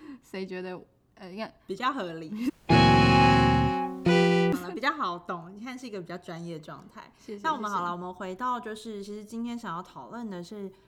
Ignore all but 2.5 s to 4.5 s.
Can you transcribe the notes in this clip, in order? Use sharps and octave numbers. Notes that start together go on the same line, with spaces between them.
D2 A#2 E3 F#3 C4 F#4 G#5
F3 G4 B4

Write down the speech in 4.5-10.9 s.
比较好懂。你看是一个比较专业的状态。那我们好了，我们回到就是，其实今天想要讨论的是，